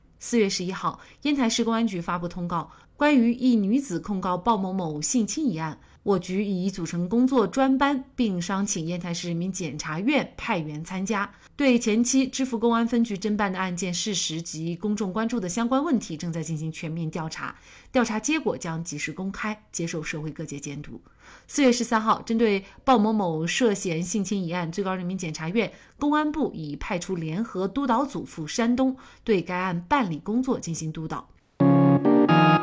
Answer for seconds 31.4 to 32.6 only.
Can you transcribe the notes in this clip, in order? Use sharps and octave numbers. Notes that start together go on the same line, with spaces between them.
C#3 F3 C#4
A#3 D4 G4
D#3 F3 G#5 D#6 F6